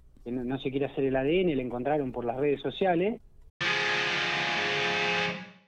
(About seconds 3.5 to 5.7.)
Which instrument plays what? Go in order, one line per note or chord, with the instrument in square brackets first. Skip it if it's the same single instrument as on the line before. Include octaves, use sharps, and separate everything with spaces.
[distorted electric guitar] F3 G#3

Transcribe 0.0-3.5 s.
que no, se quiere hacer el ADN, le encontraron por las redes sociales